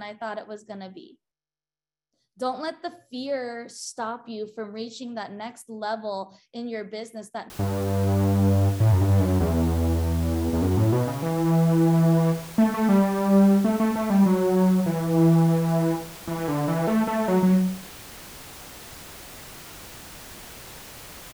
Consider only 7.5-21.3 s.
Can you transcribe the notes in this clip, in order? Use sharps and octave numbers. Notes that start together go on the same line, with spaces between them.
G2
A2
F#2
G2
F#2
E2
E2
F#2
A2
B2
C#3
E3
A3
A3
G3
A3
A3
A3
G3
F#3
E3
E3
D3
E3
A3
A3
F#3
F#3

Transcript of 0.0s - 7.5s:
i thought it was going to be Don't let the fear stop you from reaching that next level in your business, that